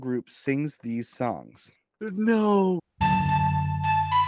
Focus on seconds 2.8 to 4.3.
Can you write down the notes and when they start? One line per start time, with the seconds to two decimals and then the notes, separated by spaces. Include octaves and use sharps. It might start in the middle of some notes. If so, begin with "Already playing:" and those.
3.01 F#2 D3 F#3 A5
3.28 A5
3.84 A5
4.11 B5